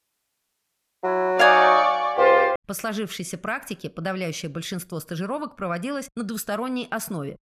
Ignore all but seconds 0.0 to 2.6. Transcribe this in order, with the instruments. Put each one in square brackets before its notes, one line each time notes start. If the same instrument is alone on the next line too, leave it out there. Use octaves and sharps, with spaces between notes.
[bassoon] F#3 [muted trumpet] E4
[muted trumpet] D#4 [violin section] D5 C#6 [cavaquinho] F5 F#5 G#5
[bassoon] C#2 [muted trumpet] F4 [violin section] G4 C5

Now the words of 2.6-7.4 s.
По сложившейся практике подавляющее большинство стажировок проводилось на двусторонней основе.